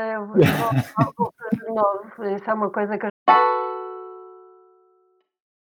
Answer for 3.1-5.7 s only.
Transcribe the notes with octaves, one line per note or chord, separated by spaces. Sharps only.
F#4 A4 B4